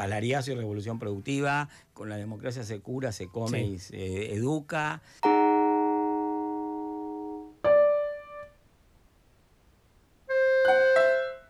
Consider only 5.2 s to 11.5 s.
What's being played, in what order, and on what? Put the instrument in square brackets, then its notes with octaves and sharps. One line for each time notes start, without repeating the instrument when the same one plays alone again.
[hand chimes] D#4 G#4 F#5 A#5
[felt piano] D5
[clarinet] C5
[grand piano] F#5 F#6
E5